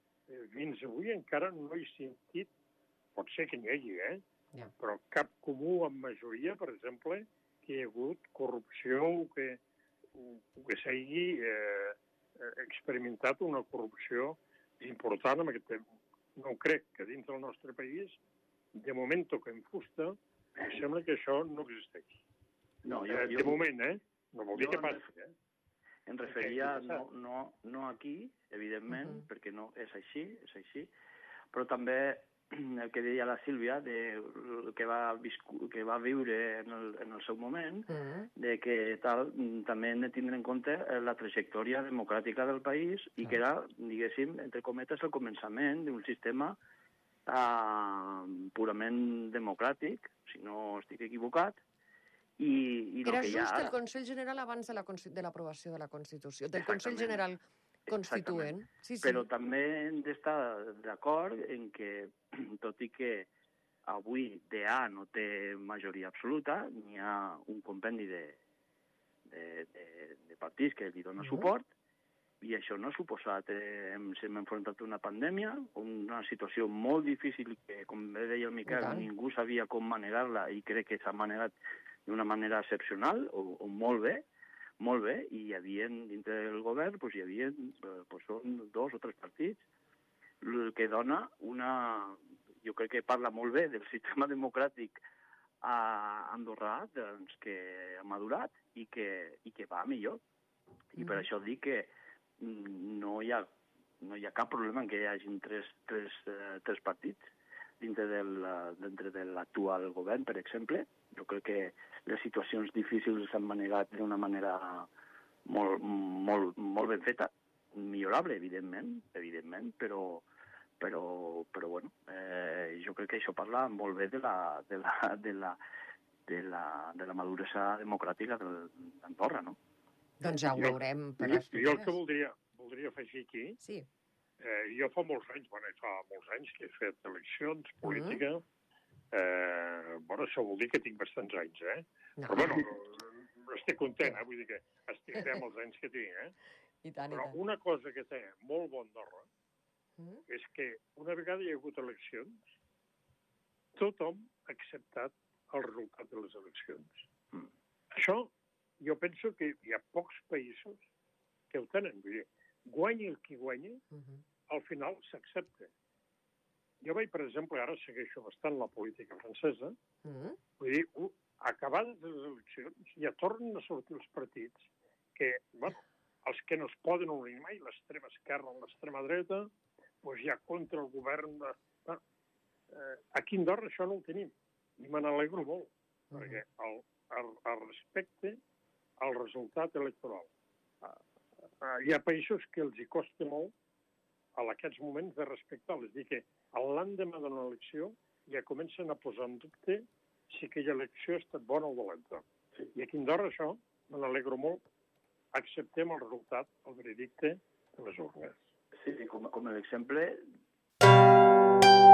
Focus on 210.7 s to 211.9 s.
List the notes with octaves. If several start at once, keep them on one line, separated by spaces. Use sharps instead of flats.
B2 G3 F5
G5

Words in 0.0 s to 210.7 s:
eh, fins avui encara no he sentit, pot ser que n'hi hagi, eh? Yeah. però cap comú amb majoria, per exemple, que hi ha hagut corrupció o que, o que s'hagi eh, experimentat una corrupció important en aquest, no crec que dins del nostre país, de moment toquem fusta, Em sembla que això no existeix. No, jo, Eh, jo, de moment, eh? No vol dir jo que en passi, eh? em referia no, no, no aquí, evidentment, Mhm. perquè no és així, és així, però també el que deia la Sílvia, de, el que, va viscu, que va viure en el, en el seu moment, Mm. de que tal, també hem de tindre en compte eh, la trajectòria democràtica del país i que era, diguéssim, entre cometes, el començament d'un sistema uh, purament democràtic, si no estic equivocat, i, i Era que hi ha just el. Consell General abans de la consti- de l'aprovació de la Constitució, del Consell. General Constituent. Sí, sí. Però també hem d'estar d'acord en que, tot i que avui DA no té majoria absoluta, n'hi ha un compendi de, de, de, de partits que li dona suport, i això no ha suposat, eh, hem, hem enfrontat una pandèmia, una situació molt difícil que, com bé deia el Miquel, ningú sabia com manegar-la i crec que s'ha manegat d'una manera excepcional o, o molt bé, molt bé, i hi havia, dintre del govern, doncs, hi havia, doncs, són dos o tres partits, el que dona una... Jo crec que parla molt bé del sistema democràtic a Andorra, doncs, que ha madurat i que, i que va millor. I per Mhm. això dic que mm, no hi ha, no hi ha cap problema en que hi hagin tres, tres, eh, tres partits dintre del, eh, dintre de l'actual govern, per exemple. Jo crec que les situacions difícils s'han manegat d'una manera molt, molt, molt ben feta, millorable, evidentment, evidentment, però, però, però bueno, eh, jo crec que això parla molt bé de la, de la, de la, de la, de la maduresa democràtica d'Andorra, no? Doncs ja ho Jo- veurem per Jo, les jo el que voldria, voldria afegir aquí, Sí. eh, jo fa molts anys, bueno, fa molts anys que he fet eleccions, Mhm. política, eh, bueno, això vol dir que tinc bastants anys, eh? No. Però bueno, estic content, eh? Vull dir que estic bé amb els anys que tinc, eh? I tant, i Però tant. una cosa que té molt bon Andorra Mm? és que una vegada hi ha hagut eleccions, tothom ha acceptat el resultat de les eleccions. Mm. Això, jo penso que hi ha pocs països que ho tenen. Vull dir, guanyi el qui guanyi, Mhm. al final s'accepta. Jo vaig, per exemple, ara segueixo bastant la política francesa, Mm? vull dir, acabades les eleccions ja tornen a sortir els partits que, bueno, els que no es poden unir mai, l'extrema esquerra o l'extrema dreta, doncs ja contra el govern de... Bueno, eh, aquí a Andorra això no ho tenim, i me n'alegro molt, Mhm. perquè el, el, el respecte al resultat electoral. Uh, uh, hi ha països que els hi costa molt a aquests moments de respectar. És a dir, que l'endemà d'una elecció ja comencen a posar en dubte si aquella elecció ha estat bona o dolenta. I aquí a Andorra això, me n'alegro molt, acceptem el resultat, el veredicte de les urnes. Sí, com, com l'exemple,